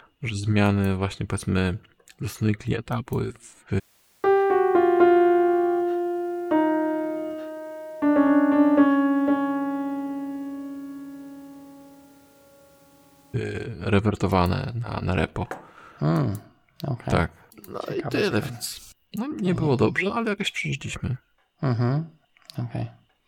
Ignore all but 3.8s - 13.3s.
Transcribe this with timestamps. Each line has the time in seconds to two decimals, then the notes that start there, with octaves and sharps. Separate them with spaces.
4.24 G4
4.50 F#4
4.75 F4
5.00 F4
6.51 D#4
8.02 D4
8.16 C#4
8.26 D4
8.52 D4
8.77 C#4
9.28 C#4